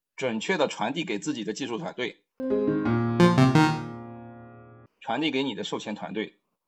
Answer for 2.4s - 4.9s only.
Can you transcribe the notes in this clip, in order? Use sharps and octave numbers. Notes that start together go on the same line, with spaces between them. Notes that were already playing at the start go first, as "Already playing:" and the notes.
Already playing: C4
G#3
D#3
A#2
F3
C3
D#3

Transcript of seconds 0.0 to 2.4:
准确的传递给自己的技术团队。